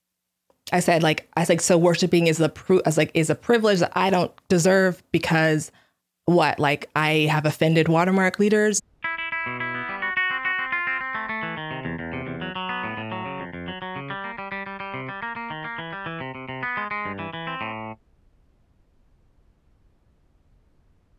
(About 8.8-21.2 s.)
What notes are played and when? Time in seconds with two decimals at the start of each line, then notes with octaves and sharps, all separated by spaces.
9.04 E4
9.18 E4
9.32 E4
9.46 B2
9.60 E4
9.75 B3
9.89 G3
10.02 F#4
10.17 F#4
10.31 C4
10.45 F#4
10.59 C4
10.72 F4
10.87 C4
11.01 C4
11.15 A3
11.29 A3
11.43 E3
11.57 D#3
11.71 C3
11.85 E2
11.99 E2
12.13 C3
12.27 E2
12.41 F#3
12.55 F#3
12.69 B3
12.84 A2
12.97 A2
13.12 F#3
13.26 C#3
13.40 F2
13.53 F2
13.68 F#3
13.82 F#3
13.96 C#3
14.10 G3
14.24 A#3
14.38 G3
14.52 G3
14.66 G3
14.80 G3
14.94 C3
15.09 G3
15.22 A#3
15.36 A#3
15.50 D#3
15.64 A#3
15.78 E3
15.93 G3
16.06 E3
16.20 C3
16.35 C3
16.49 C3
16.63 B3
16.77 G#3
16.91 G#3
17.05 G2
17.19 E3
17.33 E3
17.47 C4
17.61 A2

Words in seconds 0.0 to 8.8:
I said, like, I was like, so worshiping is the proof, I was like, is a privilege that I don't deserve because what like I have offended watermark leaders?